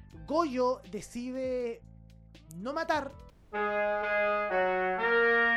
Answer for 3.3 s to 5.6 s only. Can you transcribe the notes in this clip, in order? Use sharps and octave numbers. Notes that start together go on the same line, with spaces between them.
G#3 G#4
G#3 G#4
F#3 F#4
A#3 A#4